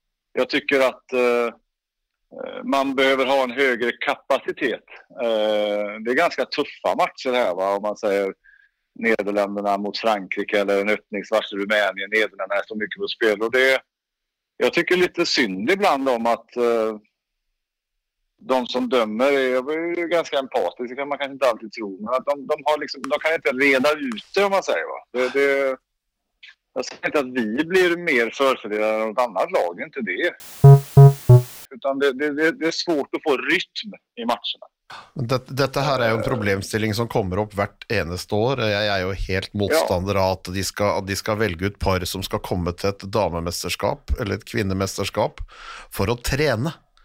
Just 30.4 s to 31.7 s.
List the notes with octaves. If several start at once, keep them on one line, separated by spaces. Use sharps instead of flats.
C#3
C#3
B2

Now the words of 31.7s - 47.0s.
Utan det, det, det, är svårt att få rytm i matcherna. Dette her er jo en problemstilling som kommer opp hvert eneste år. Jeg er jo helt motstander av at de, skal, at de skal velge ut par som skal komme til et damemesterskap eller et kvinnemesterskap for å trene.